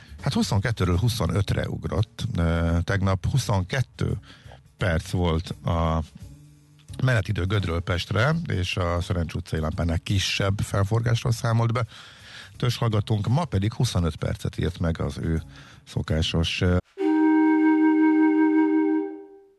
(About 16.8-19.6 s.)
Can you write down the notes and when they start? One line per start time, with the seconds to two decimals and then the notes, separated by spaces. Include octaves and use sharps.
17.00 D#4 G4